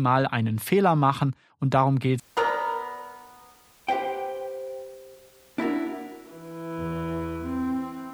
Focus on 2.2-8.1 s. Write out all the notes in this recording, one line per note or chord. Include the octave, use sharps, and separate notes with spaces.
B3 A#4 D5 A#5
G4 B4 C5 G5
D4 E4 F#4 A#4
E3
E2
C4